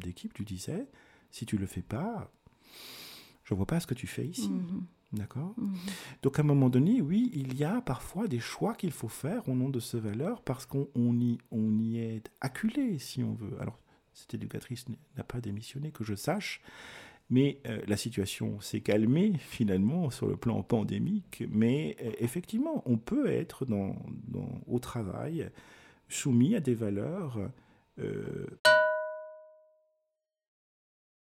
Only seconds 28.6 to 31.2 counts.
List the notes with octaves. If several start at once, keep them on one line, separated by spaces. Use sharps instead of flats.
D#5 B5 F#6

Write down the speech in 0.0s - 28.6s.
d'équipe lui disait, si tu le fais pas, je vois pas ce que tu fais ici. Mhm. D'accord mhm. Donc à un moment donné, oui, il y a parfois des choix qu'il faut faire au nom de ces valeurs parce qu'on y, on y est acculé, si on veut. Alors, cette éducatrice n'a pas démissionné, que je sache, mais euh, la situation s'est calmée finalement sur le plan pandémique. Mais euh, effectivement, on peut être dans, au travail soumis à des valeurs euh,